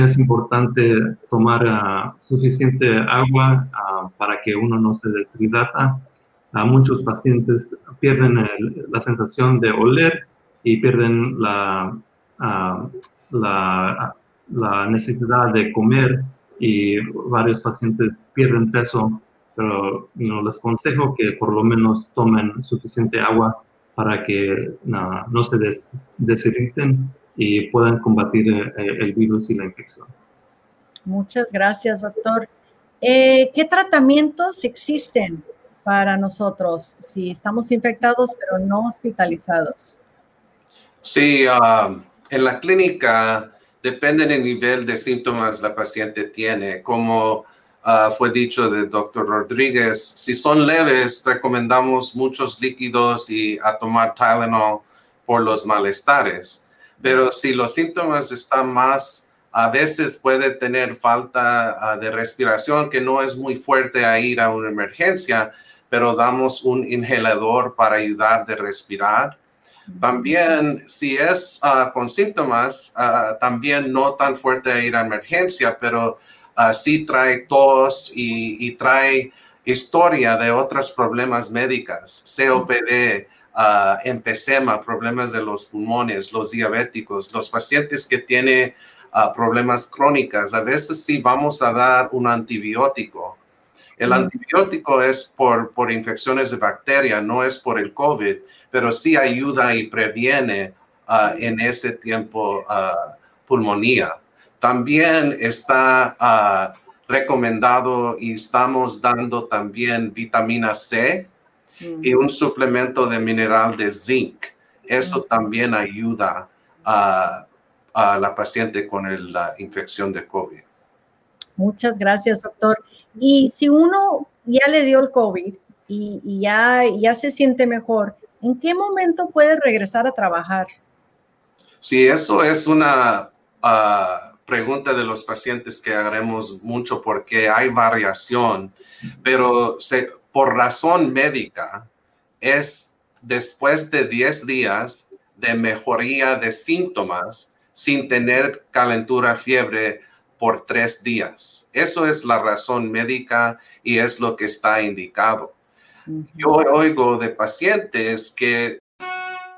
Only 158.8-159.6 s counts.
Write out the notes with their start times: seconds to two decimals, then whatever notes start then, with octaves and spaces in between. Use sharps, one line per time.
159.01 F#4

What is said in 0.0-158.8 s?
es importante tomar ah, suficiente agua ah, para que uno no se deshidrata. muchos pacientes pierden la sensación de oler y pierden la, ah, la, la, necesidad de comer y varios pacientes pierden peso, pero les aconsejo que por lo menos tomen suficiente agua para que no se des, desirriten y puedan combatir eh, el virus y la infección. Muchas gracias, doctor. Eh, ¿Qué tratamientos existen para nosotros si estamos infectados pero no hospitalizados? Sí, ah, en la clínica depende del nivel de síntomas la paciente tiene. Como Ah, fue dicho del doctor Rodríguez, si son leves, recomendamos muchos líquidos y a tomar Tylenol por los malestares. Pero si los síntomas están más, a veces puede tener falta ah, de respiración que no es muy fuerte a ir a una emergencia, pero damos un inhalador para ayudar de respirar. También, si es ah, con síntomas, también no tan fuerte ir a emergencia, pero uh, sí trae tos y, trae historia de otros problemas médicos, COPD, uh, enfisema, problemas de los pulmones, los diabéticos, los pacientes que tienen uh, problemas crónicos. A veces sí vamos a dar un antibiótico. El antibiótico es por, por infecciones de bacteria, no es por el COVID, pero sí ayuda y previene uh, en ese tiempo pulmonía. También está ah, recomendado y estamos dando también vitamina C y un suplemento de mineral de zinc. Eso también ayuda a, la paciente con la infección de COVID. Muchas gracias, doctor. Y si uno ya le dio el COVID y, ya, ya se siente mejor, ¿en qué momento puede regresar a trabajar? Sí, eso es una uh, pregunta de los pacientes que haremos mucho porque hay variación, pero por razón médica es después de 10 días de mejoría de síntomas sin tener calentura, fiebre por tres días. Eso es la razón médica y es lo que está indicado. Yo oigo de pacientes que